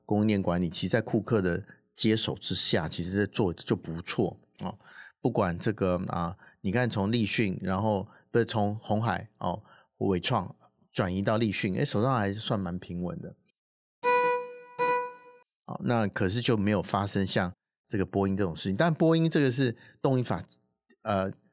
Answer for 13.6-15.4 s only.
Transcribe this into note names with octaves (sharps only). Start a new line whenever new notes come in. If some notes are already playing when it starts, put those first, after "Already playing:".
B4
B4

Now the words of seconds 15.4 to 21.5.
哦，那可是就没有发生像这个波音这种事情。但波音这个是动一法，呃，